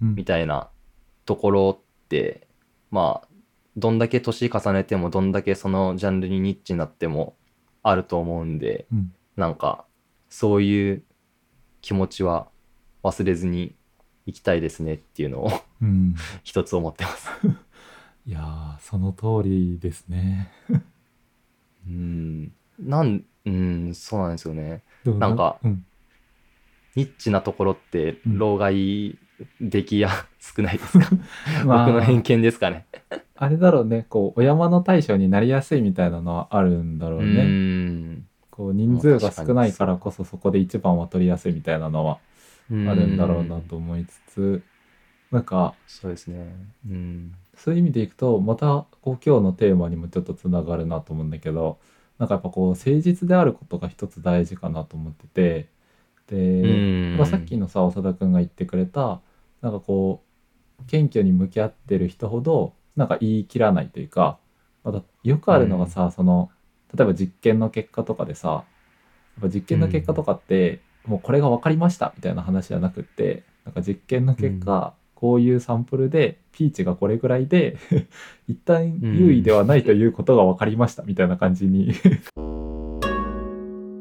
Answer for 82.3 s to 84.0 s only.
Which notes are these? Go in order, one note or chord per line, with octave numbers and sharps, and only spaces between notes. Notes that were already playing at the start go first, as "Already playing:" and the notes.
A1 D#2
G#3 B3 F#4 C#5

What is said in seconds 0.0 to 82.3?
うん。みたいなところってまあどんだけ年重ねてもどんだけそのジャンルにニッチになってもあると思うんでうん。なんかそういう気持ちは忘れずに行きたいですねっていうのをうん。一つ思ってます。いやーその通りですね。うん。なんうんそうなんですよね。なんかうん。ニッチなところってうん老害出来や少ないですか、まあ。僕の偏見ですかね。あれだろうね。こうお山の大将になりやすいみたいなのはあるんだろううねん。こう人数が少ないからこそそこで一番は取りやすいみたいなのはあるんだろうなと思いつつなんかそうですね。うん。そういう意味でいくとまたこう今日のテーマにもちょっとつながるなと思うんだけどなんかやっぱこう誠実であることが一つ大事かなと思ってて。で、うん。まあ、さっきのさ長田君が言ってくれたなんかこう謙虚に向き合ってる人ほどなんか言い切らないというかまたよくあるのがさ、その例えば実験の結果とかでさやっぱ実験の結果とかって、もうこれが分かりましたみたいな話じゃなくってなんか実験の結果、こういうサンプルでピーチがこれぐらいで一旦優位ではないということが分かりましたみたいな感じに